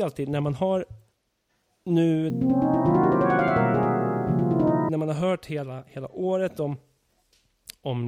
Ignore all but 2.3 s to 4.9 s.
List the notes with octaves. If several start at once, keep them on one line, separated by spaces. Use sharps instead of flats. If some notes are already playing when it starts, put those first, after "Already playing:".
Already playing: C3 F3 A#3
C4
C#4
D#4
E4
D#3 F#3 A#3 F4
F#4
G4
C5
C#5
F#5
F5
E5
B2 G3 A#3 A#4
G#4
F#4
C#3 F3 A#3
F4
E4
D#4
E4